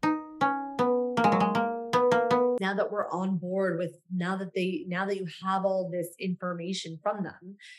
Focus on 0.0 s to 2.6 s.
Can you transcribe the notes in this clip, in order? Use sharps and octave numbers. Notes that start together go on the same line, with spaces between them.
D#4
C#4
B3
A#3
G#3
F#3
G#3
A#3
B3
A#3
B3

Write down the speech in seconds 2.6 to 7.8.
now that we're on board with now that they now that you have all this information from them